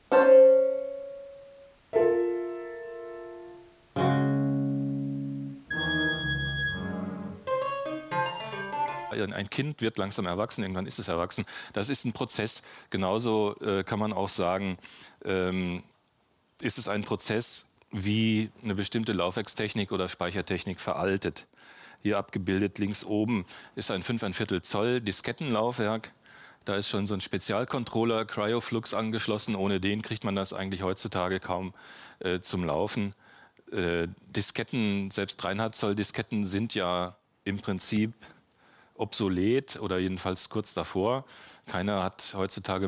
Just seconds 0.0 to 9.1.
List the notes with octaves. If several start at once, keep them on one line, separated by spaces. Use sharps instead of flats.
C#4 C5 A5
F4 A4 A#4 E5
C#3 G#3 F#4
D#2 D#3 E3 G#6
C#2
F#2 D3 G#3
C5
C#5
D#4
F3
A#5
A3
G3
D4
F4